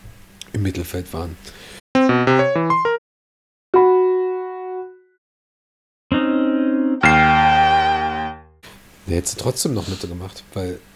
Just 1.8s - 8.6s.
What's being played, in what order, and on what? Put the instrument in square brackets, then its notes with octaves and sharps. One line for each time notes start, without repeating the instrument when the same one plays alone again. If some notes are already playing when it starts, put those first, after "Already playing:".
[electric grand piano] C4
B2
C3
C#5
E3
C6
A#4
[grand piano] F#4 B5
[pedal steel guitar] C4 C#4 D#4
[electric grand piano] D#2 C7 [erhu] G5 [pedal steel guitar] A5 F6